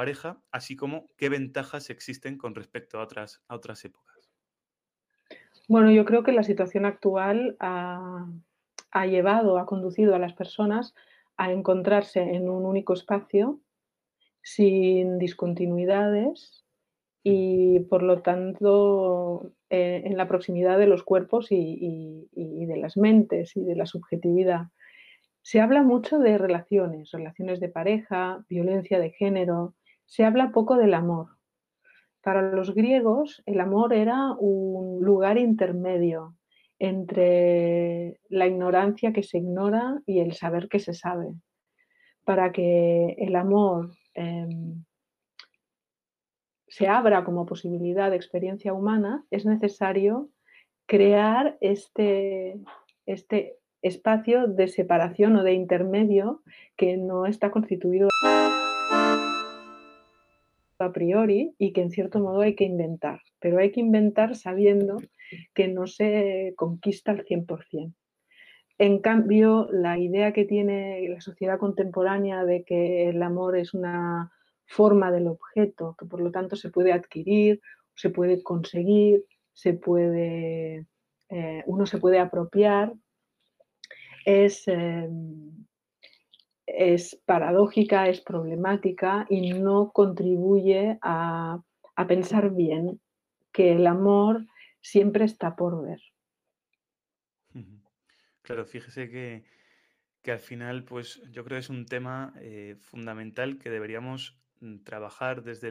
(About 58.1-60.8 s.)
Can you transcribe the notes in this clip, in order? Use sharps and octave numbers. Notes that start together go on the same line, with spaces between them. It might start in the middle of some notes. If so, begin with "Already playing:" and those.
Already playing: E6
C4 D#4 G#4
A3 D4 F4 A4